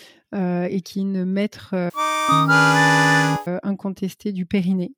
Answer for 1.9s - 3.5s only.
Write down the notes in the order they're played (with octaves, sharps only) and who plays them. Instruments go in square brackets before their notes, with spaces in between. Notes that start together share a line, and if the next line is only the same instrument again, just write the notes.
[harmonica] D#4 D6
[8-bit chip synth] D#3 C#4 [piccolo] D#6
[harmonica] D4 G#4 B4 [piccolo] F6
[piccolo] A6